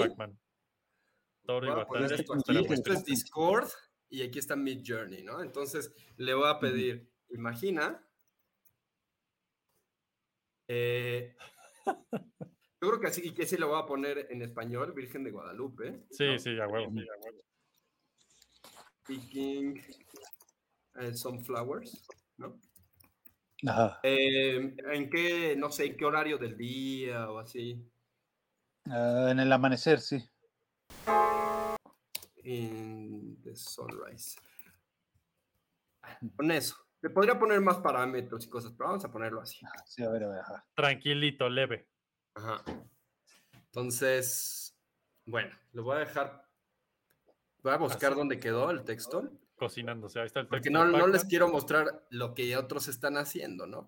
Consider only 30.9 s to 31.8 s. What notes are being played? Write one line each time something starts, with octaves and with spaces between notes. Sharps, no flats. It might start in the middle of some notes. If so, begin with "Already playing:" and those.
A3 G#4 C5 D5